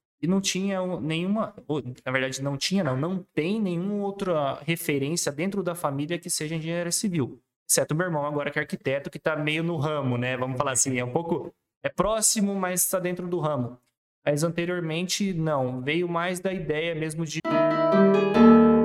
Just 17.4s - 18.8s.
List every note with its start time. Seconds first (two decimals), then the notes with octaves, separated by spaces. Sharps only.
17.44 E4
17.50 D#3 D#4
17.71 E4
17.92 G3 G4
18.14 G#4
18.34 D#2 A4